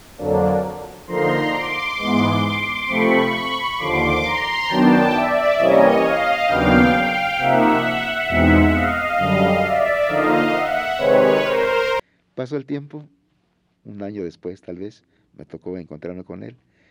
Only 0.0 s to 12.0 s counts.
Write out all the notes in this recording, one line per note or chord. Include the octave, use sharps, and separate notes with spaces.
F2 D3 F#3 A#3 D4
D3 F3 A#3 D#4 A#5 C6
C6 D6
G#2 E3 G#3 B3
C3 F3 A3 C4 B5 C#6
D#2 D3 F3 C6 D6
A#5 C6
F#2 D#3 F#3 B3 D4 G5 A5
D5 E5
C3 E3 G3 A#3 C#4 C#5 D#5
D#5 F5
D#2 C#3 F#3 B3 D4 F5 G5
F5 G5
C3 F3 A#3 D#4 E5 F#5
E2 B2 G#3 C4 D#4
D#5 F5
F#2 D3 G3
D5 E5
D3 F3 A#3 D#4 D#5 F5
E5 F#5
C3 D#3 G#3 C4 B4 C#5
A#4 C5